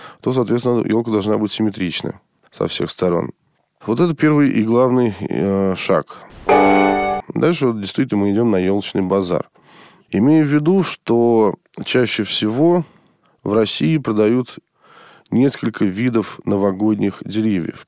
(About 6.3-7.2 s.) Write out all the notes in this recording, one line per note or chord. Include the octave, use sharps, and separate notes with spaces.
G2 D4 G#4 A4 F#5 G#5